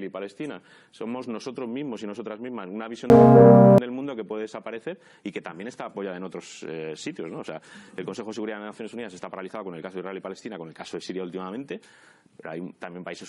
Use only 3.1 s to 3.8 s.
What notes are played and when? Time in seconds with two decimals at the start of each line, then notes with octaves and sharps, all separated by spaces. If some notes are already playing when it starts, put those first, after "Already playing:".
Already playing: C3 G#3 A#3
3.34 G3 A#3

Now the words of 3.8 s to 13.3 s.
del mundo que puede desaparecer y que también está apoyada en otros eh, sitios, ¿no? O sea, el Consejo de Seguridad de las Naciones Unidas está paralizado con el caso de Israel y Palestina, con el caso de Siria últimamente, pero hay también países